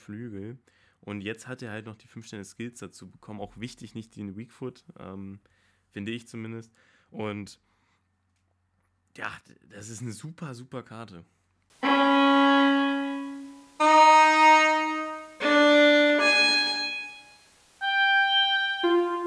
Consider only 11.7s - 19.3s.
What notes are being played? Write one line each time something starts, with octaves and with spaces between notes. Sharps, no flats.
C#4 B5
D#4
D4
G#5
G5
F4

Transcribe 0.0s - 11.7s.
Flügel. Und jetzt hat er halt noch die 5 Sterne Skills dazu bekommen. Auch wichtig, nicht den Weakfoot, ähm, finde ich zumindest. Und ja, das ist eine super, super Karte.